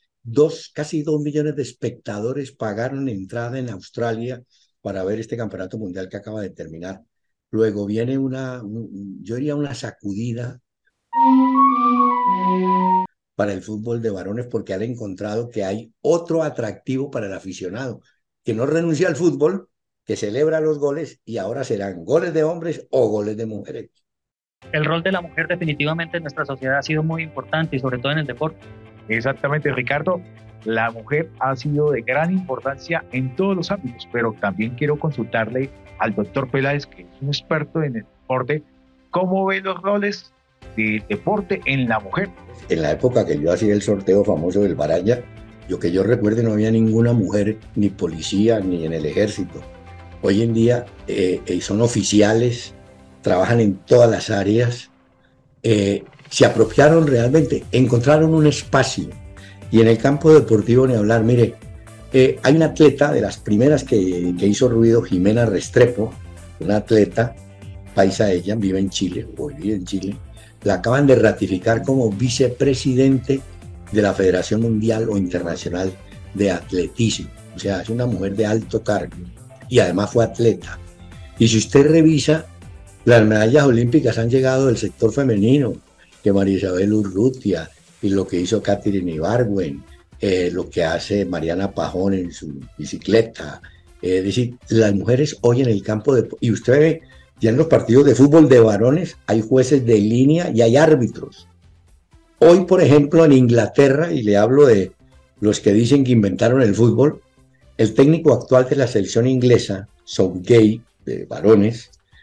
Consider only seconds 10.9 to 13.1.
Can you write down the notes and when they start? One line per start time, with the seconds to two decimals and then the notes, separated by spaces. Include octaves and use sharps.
11.13 C4 A#5
11.27 B5
11.41 B5
11.55 C#6
11.68 B3 D6
11.83 D6
11.97 C#6
12.11 B5
12.24 F#3
12.80 A#5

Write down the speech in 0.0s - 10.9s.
Dos, casi dos millones de espectadores pagaron entrada en Australia para ver este campeonato mundial que acaba de terminar. Luego viene una, yo diría una sacudida